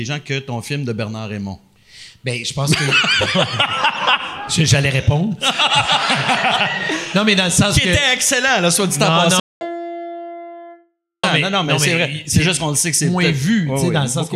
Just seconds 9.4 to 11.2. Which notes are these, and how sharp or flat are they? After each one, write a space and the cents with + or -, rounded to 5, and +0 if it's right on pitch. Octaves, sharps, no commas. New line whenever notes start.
F4 -40